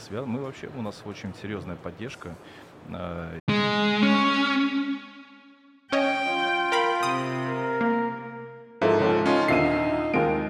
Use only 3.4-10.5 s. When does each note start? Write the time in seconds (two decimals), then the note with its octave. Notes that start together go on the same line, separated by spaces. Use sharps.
3.49 G#3
4.03 C#4
5.92 C#4 C#5 D#5 G5
6.26 F4
6.72 A#4 F5 B5
7.03 C3 D#6
7.48 A#4
7.81 A#3
8.82 G#2 F3 E4 A4 A#4 E5
9.00 C#2 F3 C#4
9.26 C#4 D#4 F4
9.48 D#2 A#2 D3 E5 C7 D#7
10.14 D#2 G#3 F4 A#4 D7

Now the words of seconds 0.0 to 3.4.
связ... мы вообще, у нас очень серьезная поддержка, э,